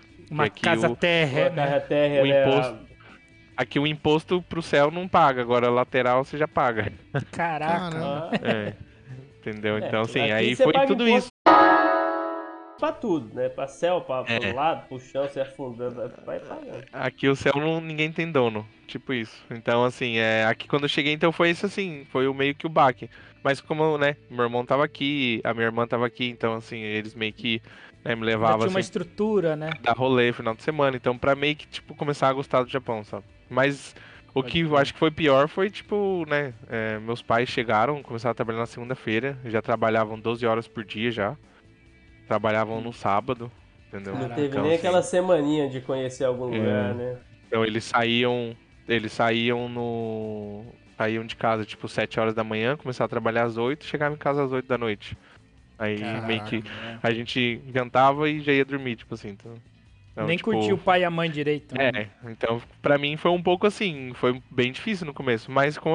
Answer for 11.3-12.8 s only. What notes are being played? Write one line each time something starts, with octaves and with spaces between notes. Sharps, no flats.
D#4 E4 F#4 G#4 C#5